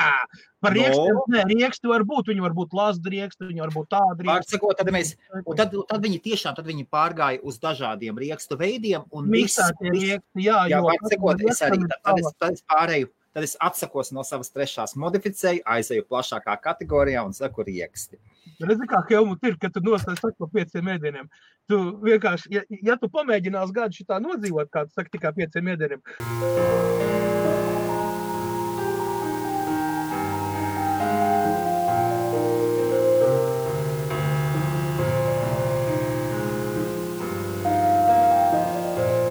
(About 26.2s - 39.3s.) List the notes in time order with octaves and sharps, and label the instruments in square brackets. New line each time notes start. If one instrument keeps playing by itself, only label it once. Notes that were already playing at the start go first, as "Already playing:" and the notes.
Already playing: [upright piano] A#2
[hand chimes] C5
[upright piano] A#1
[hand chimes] A#4
[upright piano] G#3 [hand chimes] D5
[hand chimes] D5
[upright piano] F3 [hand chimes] D#5
[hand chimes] G#5
[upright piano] G#3 [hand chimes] A#5
[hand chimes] A#5
[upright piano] A#2
[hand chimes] A#5
[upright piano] G4 [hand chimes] G#5
[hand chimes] A#5
[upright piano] D#4 [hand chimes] G#5
[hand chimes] G5
[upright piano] D#3 [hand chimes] G5
[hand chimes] G#5
[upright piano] G2 [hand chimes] G#5
[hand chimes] A#5
[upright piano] D#4 [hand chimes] G#5
[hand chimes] G5
[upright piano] G#3 [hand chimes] F5
[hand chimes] G5
[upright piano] F3 [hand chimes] G5
[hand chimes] F5
[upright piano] A#2 [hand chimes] G5
[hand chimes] D5
[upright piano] D#4 [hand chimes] A#4
[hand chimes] A#4
[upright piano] C4
[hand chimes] C5
[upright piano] C3 [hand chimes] A#4
[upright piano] D2
D2
F3
[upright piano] A#2 [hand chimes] C5
[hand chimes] D5
[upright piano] C2
[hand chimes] C5
[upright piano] D#4
G#3
F3
G2
[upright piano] D#4 [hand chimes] F5
[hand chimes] F5
[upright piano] A#3 [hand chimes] F5
[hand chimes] G5
[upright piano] F3 [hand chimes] D#5
[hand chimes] D5
[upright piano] A#2 [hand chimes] C5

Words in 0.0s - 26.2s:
Par riekstu, no. ne, riekstu var būt. Viņi var būt lasda rieksti, viņi var būt tādi. Pārsakot, tad, mēs, tad, tad viņi tiešām tad viņi pārgāja uz dažādiem riekstu veidiem. Miksētie rieksti, jā. Jā, pārsakot, es arī tad, tad, es, tad es pārēju. Tad es atsakos no savas trešās, modificēju, aizēju plašākā kategorijā un saku rieksti. Redzi, kā Helmut ir, kad tu nostājies par pieciem mēdieniem. Tu vienkārši, ja, ja tu pamēģinās gadu šitā nodzīvot, kā tu saki, tikai pieciem mēdieniem,